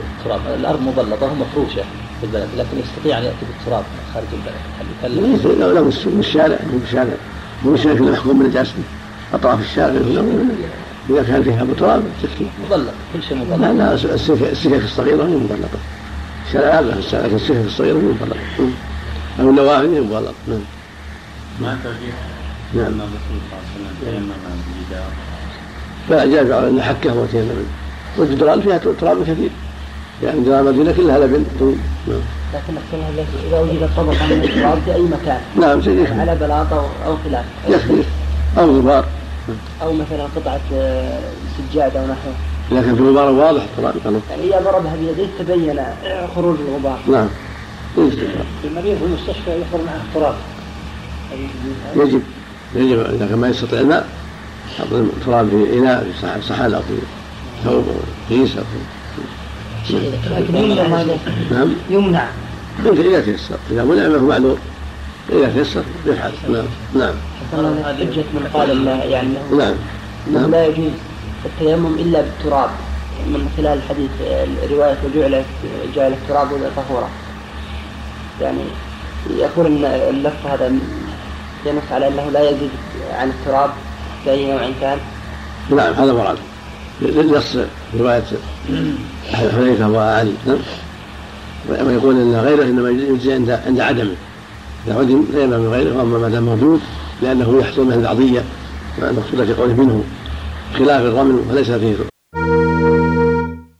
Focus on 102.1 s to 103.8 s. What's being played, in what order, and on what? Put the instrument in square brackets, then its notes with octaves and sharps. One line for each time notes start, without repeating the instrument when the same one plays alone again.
[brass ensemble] E2 [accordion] A#4